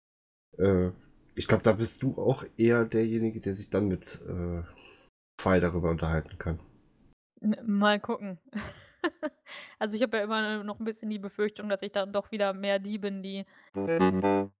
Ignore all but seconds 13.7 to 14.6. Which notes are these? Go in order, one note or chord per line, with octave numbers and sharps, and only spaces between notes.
G2
E3
F#2
F#2
G2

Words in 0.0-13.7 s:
äh, ich glaube, da bist du auch eher derjenige, der sich dann mit äh, Pfeil darüber unterhalten kann. Mal gucken. also ich habe ja immer noch ein bisschen die Befürchtung, dass ich dann doch wieder mehr die bin, die,